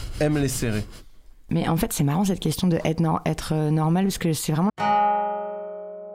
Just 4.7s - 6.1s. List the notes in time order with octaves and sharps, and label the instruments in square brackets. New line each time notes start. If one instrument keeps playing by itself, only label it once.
[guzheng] F#3 G#3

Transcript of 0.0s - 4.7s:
aiment les serrer? Mais en fait, c'est marrant cette question de être, euh, normal, parce que c'est vraiment